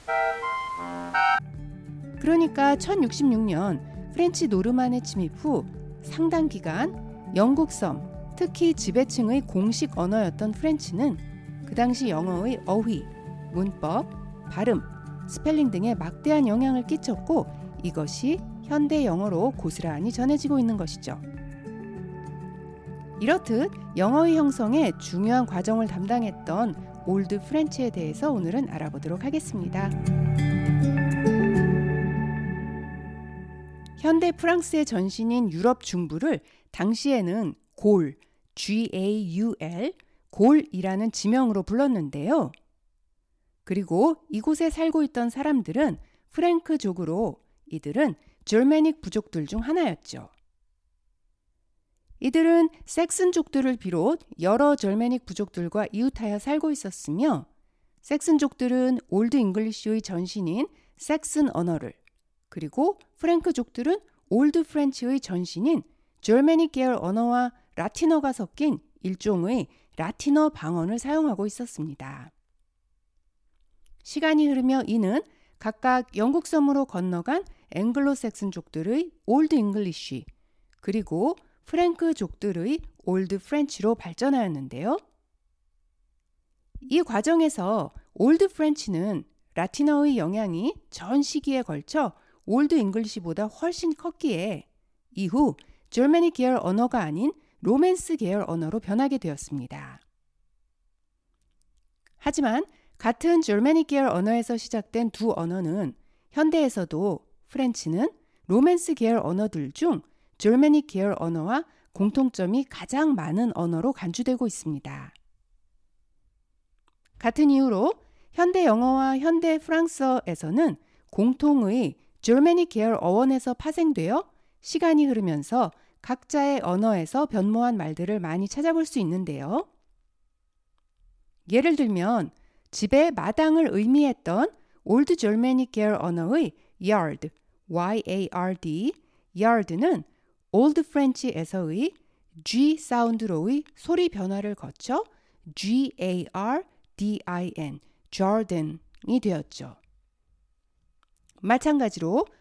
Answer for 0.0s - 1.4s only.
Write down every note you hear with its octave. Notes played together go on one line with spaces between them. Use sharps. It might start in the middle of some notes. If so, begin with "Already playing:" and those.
A#4 E5 G5
C6
F2
F#5 G5 A#5 E6 F#6 G6